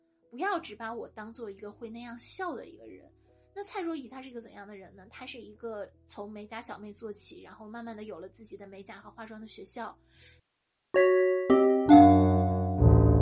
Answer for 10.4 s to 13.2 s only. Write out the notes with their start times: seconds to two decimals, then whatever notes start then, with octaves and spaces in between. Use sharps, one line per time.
10.94 F#4 C#5 B6
11.50 C4 G4 D#5
11.89 F#2 D4 F5 F#5
12.79 A1 D2